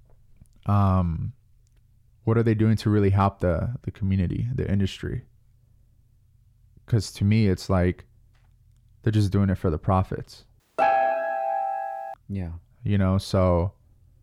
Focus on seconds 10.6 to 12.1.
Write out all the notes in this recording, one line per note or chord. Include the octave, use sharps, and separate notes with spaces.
E5 G5 G#5